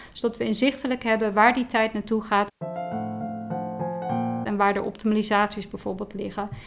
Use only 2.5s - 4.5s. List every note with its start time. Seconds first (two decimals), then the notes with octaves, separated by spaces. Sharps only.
2.61 F3 E5
2.76 F5
2.91 A2 F#5
3.21 A2 F5
3.50 F3 F#5
3.79 F3 G#5
4.02 F#5
4.09 A#2 G5